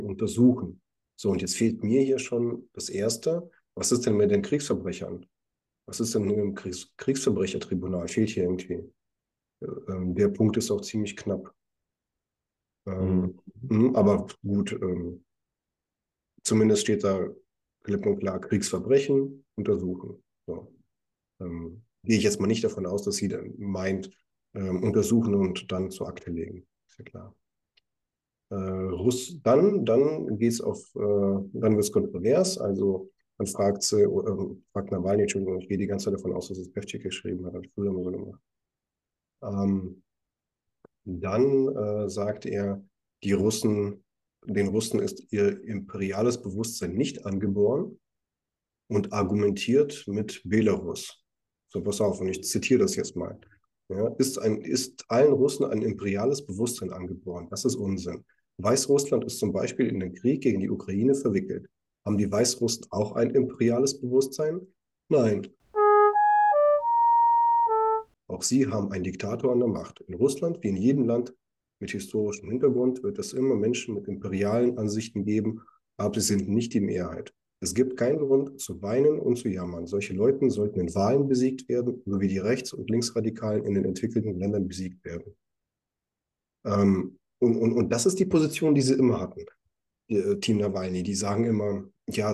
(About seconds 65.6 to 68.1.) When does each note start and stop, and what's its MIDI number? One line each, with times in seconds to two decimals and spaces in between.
65.76 66.07 68
66.15 66.50 80
66.53 66.76 74
66.82 67.67 82
67.68 67.98 69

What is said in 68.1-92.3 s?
auch sie haben einen Diktator an der Macht. In Russland, wie in jedem Land mit historischem Hintergrund, wird es immer Menschen mit imperialen Ansichten geben, aber sie sind nicht die Mehrheit. Es gibt keinen Grund zu weinen und zu jammern. Solche Leute sollten in Wahlen besiegt werden, so wie die Rechts- und Linksradikalen in den entwickelten Ländern besiegt werden. Ähm, und, und, und das ist die Position, die sie immer hatten, die, äh, Team Nawalny. Die sagen immer, ja,